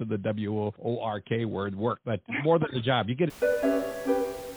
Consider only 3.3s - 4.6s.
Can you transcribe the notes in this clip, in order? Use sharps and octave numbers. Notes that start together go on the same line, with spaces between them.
B4 D5
C#4 G4 B4 C#5 E5
C#4 G4 B4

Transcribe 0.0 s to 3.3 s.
the W O R K word work. But more than the job, you get